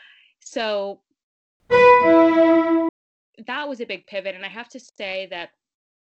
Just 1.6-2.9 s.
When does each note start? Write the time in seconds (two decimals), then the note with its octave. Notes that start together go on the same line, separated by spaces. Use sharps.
1.71 B4
2.03 E4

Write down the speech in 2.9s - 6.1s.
that was a big pivot, and I have to say that